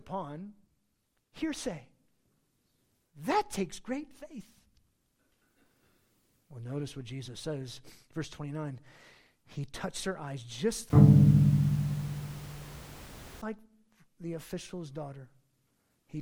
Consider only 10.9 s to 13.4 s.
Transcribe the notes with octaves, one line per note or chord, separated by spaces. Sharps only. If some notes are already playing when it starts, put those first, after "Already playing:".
C2 G#2 D3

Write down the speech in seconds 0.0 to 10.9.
upon hearsay. That takes great faith. Well, notice what Jesus says, verse 29. He touched their eyes just